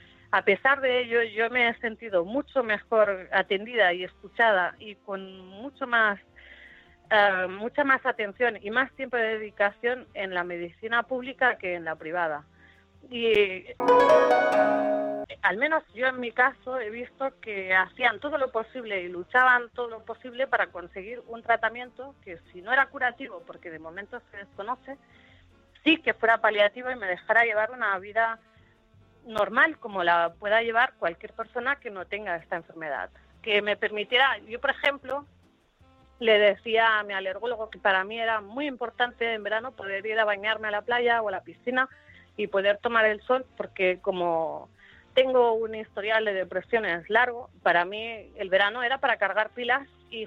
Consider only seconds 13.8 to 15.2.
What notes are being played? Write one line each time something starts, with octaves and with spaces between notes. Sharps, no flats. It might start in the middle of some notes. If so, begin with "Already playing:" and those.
Already playing: C#3 F#3 B3
B4
C#5
D#5
F#5
C#3 G#3